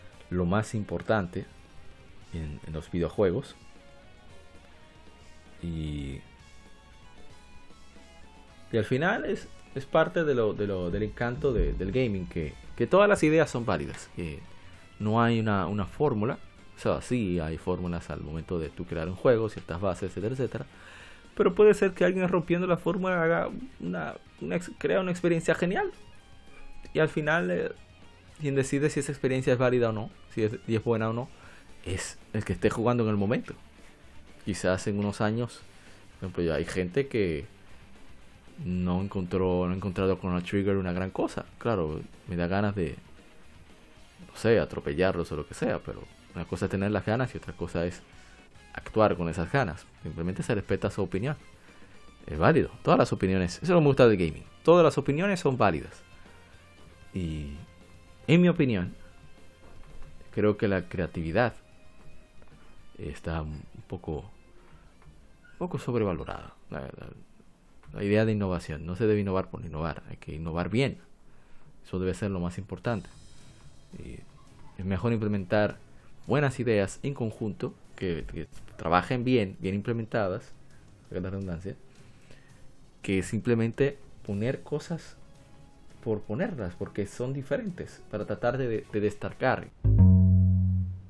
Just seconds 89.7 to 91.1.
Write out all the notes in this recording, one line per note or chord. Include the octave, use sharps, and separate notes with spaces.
G#1
F#2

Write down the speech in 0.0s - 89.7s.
lo más importante en, los videojuegos. Y, y al final es, es parte de lo, de lo, del encanto del gaming, que, que, todas las ideas son válidas, que no hay una, una fórmula, o sea, sí hay fórmulas al momento de tú crear un juego, ciertas bases, etcétera, etcétera, pero puede ser que alguien rompiendo la fórmula haga una, crea una experiencia genial, y al final eh, quien decide si esa experiencia es válida o no, si es, es buena o no, es el que esté jugando en el momento. Quizás en unos años, por ejemplo, ya hay gente que no encontró, no ha encontrado con la Trigger una gran cosa. Claro, me da ganas de, no sé, atropellarlos o lo que sea, pero una cosa es tener las ganas y otra cosa es actuar con esas ganas. Simplemente se respeta su opinión. Es válido. Todas las opiniones, eso es lo que me gusta del gaming. Todas las opiniones son válidas. Y en mi opinión, creo que la creatividad está un poco, un poco sobrevalorada. La, la idea de innovación. No se debe innovar por innovar, hay que innovar bien. Eso debe ser lo más importante. es mejor implementar buenas ideas en conjunto, que, trabajen bien, bien implementadas, que simplemente poner cosas por ponerlas, porque son diferentes, para tratar de, destacar.